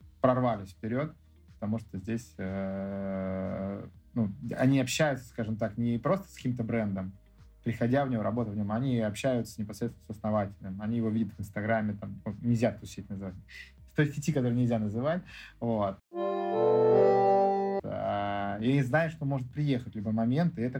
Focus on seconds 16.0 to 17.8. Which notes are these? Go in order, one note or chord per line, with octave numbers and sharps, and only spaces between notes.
G3 F4
B2 A4
G3 G4
G3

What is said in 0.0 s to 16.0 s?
прорвались вперед, потому что здесь э, ну, они общаются, скажем так, не просто с каким-то брендом, приходя в него, работая в нем, они общаются непосредственно с основателем, они его видят в Инстаграме, там, нельзя тусить называть той сети, которую нельзя называть. Вот.